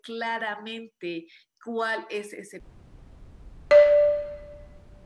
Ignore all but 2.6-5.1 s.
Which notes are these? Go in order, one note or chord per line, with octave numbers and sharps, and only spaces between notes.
D5